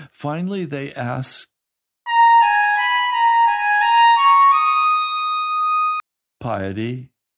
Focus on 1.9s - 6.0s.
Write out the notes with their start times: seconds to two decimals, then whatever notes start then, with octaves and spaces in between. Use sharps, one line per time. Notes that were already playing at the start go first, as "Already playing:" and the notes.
2.07 A#5
2.42 G#5
2.77 B5
3.12 A#5
3.47 G#5
3.81 A#5
4.17 C#6
4.52 D#6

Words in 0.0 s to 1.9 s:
Finally, they asked